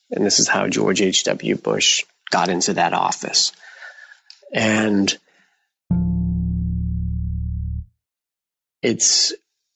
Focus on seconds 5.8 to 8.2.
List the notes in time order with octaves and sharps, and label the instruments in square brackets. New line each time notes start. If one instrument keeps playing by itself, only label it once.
[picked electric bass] D1 C#2 F3